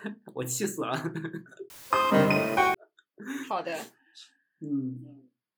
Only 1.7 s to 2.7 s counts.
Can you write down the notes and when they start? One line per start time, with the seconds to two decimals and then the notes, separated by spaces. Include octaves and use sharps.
1.93 C5 D#6
2.12 G2 D3 D#3
2.31 A2 D#7
2.57 F#4 G5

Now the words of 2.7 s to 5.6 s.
好的，嗯，